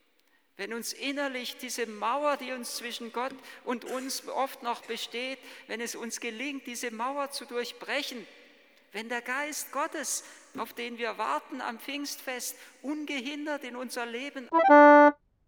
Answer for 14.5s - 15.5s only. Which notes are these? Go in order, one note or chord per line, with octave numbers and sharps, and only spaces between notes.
E4
E5
G5
D4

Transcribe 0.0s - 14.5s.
wenn uns innerlich diese Mauer, die uns zwischen Gott und uns oft noch besteht, wenn es uns gelingt, diese Mauer zu durchbrechen, wenn der Geist Gottes, auf den wir warten am Pfingstfest, ungehindert in unser Leben